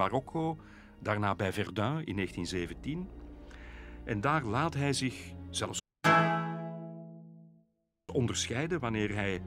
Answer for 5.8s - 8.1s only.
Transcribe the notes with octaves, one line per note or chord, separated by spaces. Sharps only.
E3 A3 E4 G#4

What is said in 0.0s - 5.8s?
Marokko, daarna bij Verdun in 1917. En daar laat hij zich zelfs